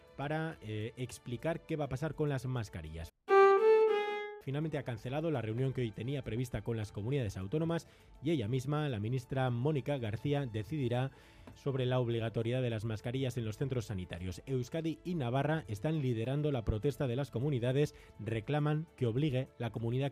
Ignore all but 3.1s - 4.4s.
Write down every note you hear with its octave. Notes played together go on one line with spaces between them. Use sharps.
G4
A4
G#4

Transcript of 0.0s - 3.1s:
para eh, explicar qué va a pasar con las mascarillas.